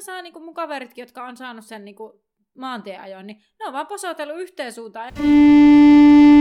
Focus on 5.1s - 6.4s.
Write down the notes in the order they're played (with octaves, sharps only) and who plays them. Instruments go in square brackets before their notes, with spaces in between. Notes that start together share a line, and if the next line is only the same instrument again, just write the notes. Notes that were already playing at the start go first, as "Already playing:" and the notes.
[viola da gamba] D4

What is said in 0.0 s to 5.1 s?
saa niin kuin mun kaveritkin, jotka on saanut sen niin kuin maantieajon, niin ne on vaan posotellut yhteen suuntaan